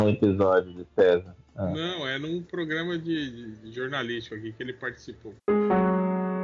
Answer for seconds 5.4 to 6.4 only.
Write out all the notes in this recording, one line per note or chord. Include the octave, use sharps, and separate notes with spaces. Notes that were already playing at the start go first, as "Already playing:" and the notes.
G#3 G#4
F#3 F#4